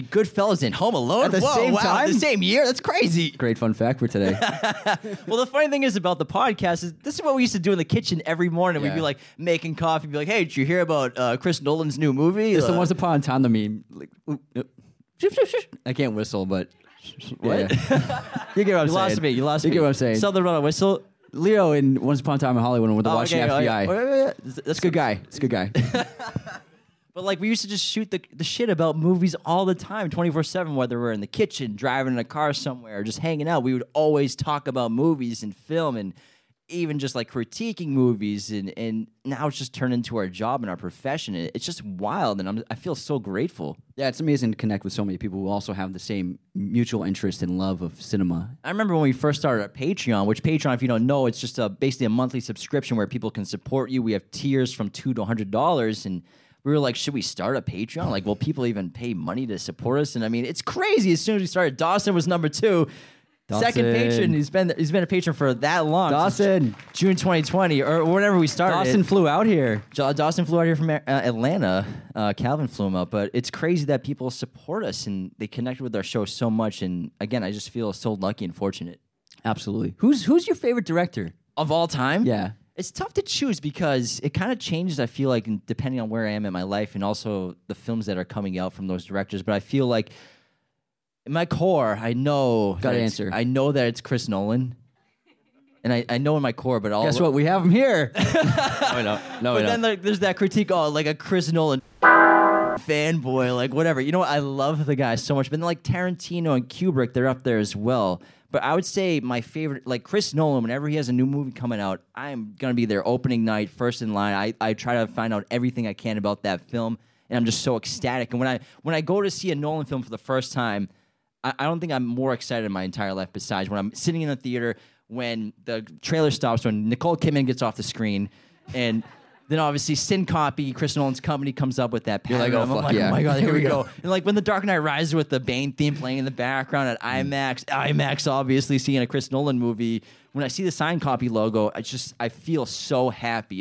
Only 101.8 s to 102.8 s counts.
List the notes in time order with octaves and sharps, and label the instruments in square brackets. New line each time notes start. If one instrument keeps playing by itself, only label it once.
[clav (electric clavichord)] G3 G#3 B3 E4 G4 B4